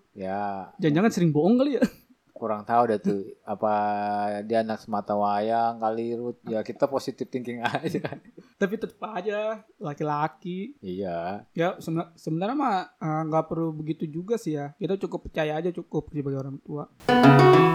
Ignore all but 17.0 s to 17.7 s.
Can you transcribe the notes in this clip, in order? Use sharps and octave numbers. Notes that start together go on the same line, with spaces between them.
B3
C#3
F#4
E3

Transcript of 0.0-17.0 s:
ya Jangan-jangan sering bohong kali ya? kurang tahu dah tuh apa dia anak semata wayang kali Ruth. Ya kita positif thinking aja. Tapi tetap aja laki-laki. iya. Ya seben- sebenarnya mah eh, nggak perlu begitu juga sih ya. Kita cukup percaya aja cukup sebagai orang tua.